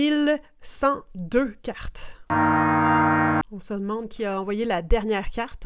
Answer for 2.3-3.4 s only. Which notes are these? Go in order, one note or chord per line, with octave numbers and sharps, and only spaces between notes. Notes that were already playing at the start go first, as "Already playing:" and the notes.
Already playing: G2 D#3 A#3 D#4
F5